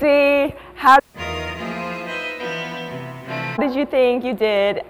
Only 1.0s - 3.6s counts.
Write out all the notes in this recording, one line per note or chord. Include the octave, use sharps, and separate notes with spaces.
E2 D#3 D#4 F4 A#4 D#6
F3 A#3 E4 F4 G#4 C5
D#4 B4 C5 D#5 E5
E3 F3 B3 D4
C3
C3 E3 F3 A3 D4